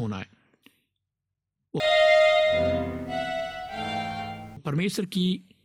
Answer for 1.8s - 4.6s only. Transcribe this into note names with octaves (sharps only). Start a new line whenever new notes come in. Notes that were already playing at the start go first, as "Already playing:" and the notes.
Already playing: D#5 F5
F2 C3 E3 G3 B3
E5 F#5
G#2 E3 A3 F5 G5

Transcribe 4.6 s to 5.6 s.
परमेश्वर की